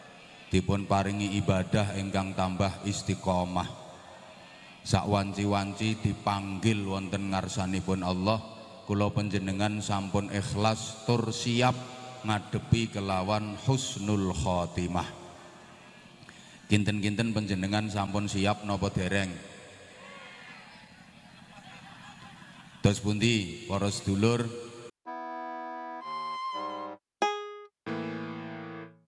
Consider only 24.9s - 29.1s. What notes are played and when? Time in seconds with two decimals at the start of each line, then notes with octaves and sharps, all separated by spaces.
25.06 B3 E4
26.04 D#2 C6
26.54 G#2 G3
27.22 G#4
27.86 A2 E3 A#3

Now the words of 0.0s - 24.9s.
Dipun paringi ibadah ingkang tambah istiqomah. Sak wanci-wanci dipanggil wonten ngarsanipun Allah. Kula panjenengan sampun ikhlas tur siap ngadepi kelawan husnul khotimah kinten-kinten penjenengan sampun siap nopo dereng? Dos pundi? Para sedulur